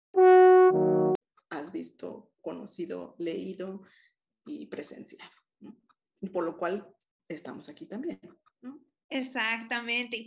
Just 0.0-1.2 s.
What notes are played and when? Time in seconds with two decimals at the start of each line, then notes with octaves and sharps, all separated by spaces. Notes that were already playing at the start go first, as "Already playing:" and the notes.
0.16 F#4
0.70 D#3 F#3 A#3 F#4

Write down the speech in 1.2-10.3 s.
has visto, conocido, leído y presenciado. Y por lo cual estamos aquí también, ¿no? Exactamente.